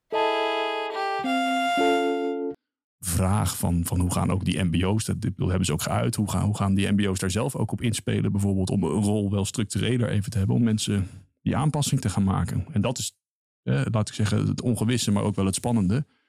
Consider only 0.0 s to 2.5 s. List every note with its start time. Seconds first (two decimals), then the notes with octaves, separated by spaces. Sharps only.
0.12 E4 G#4 A4 D#5 A5
0.91 G4
1.24 C4 F5
1.77 C#4 F4 A4